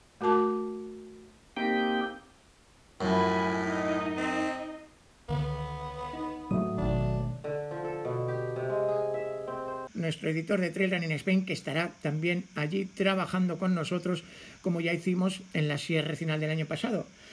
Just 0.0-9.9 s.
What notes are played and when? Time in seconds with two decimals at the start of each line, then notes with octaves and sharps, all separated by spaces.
0.21 A3 F#4 A#4 A5 D6
1.57 A#3 C4 D#4 G4 G5
3.01 F#2 A2 F3 G#5 B5
3.55 D#4 D#5
4.17 C4
5.29 C#2 D3 D#3 B3
6.13 D#4
6.51 A2 F#3 A3 D#6
6.78 D1 G#1 B2 D#3 D4
7.44 D3
7.71 F3
7.84 A4
8.05 B2
8.28 G4
8.56 C3
8.69 G#3
8.88 G#4
9.14 E5
9.47 C4
9.68 C5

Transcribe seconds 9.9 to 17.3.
nuestro editor de Trail Running Spain, que estará también allí trabajando con nosotros, como ya hicimos en la Sierra final del año pasado.